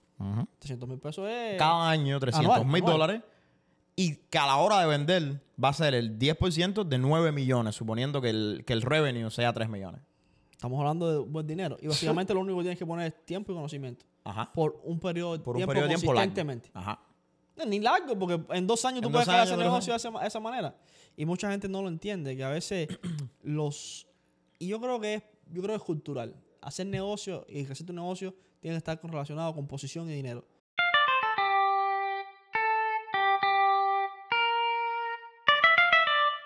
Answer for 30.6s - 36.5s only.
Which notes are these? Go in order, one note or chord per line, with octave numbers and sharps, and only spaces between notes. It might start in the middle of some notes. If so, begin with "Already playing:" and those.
F5
D5
C5
A4
G4
A4
G4
G4
A#4
D5
E5
F5
E5
D5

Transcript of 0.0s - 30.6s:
¿no? Ujú. 300 mil pesos es... Cada año 300 Anual, mil anual. dólares. Y que a la hora de vender va a ser el 10% de 9 millones, suponiendo que el, que el revenue sea 3 millones. Estamos hablando de buen dinero. Y básicamente lo único que tienes que poner es tiempo y conocimiento. Ajá. Por un periodo de Por un tiempo periodo de tiempo largo. consistentemente. Ajá. Ni largo, porque en dos años tú En puedes dos años, dos negocio de esa, esa manera. Y mucha gente no lo entiende, que a veces los... Y yo creo que es, yo creo que es cultural. Hacer negocio y crecer tu negocio tiene que estar relacionado con posición y dinero.